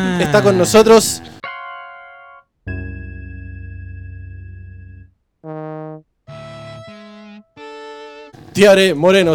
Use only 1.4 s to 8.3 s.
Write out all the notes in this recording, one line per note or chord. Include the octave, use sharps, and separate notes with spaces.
C#5 F5 F#5 C6
C2 F#2 G#6 E7
D#3
D2 A2 E5
G#3
D4 A4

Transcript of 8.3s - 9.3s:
Tiare Moreno.